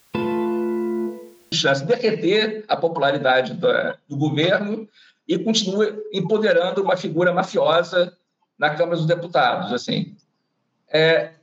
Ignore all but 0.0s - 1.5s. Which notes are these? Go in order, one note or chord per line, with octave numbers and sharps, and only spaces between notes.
A3 F4 B4 A5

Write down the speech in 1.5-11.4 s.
chance de derreter a popularidade do, governo e continua empoderando uma figura mafiosa na Câmara dos Deputados. Assim, é,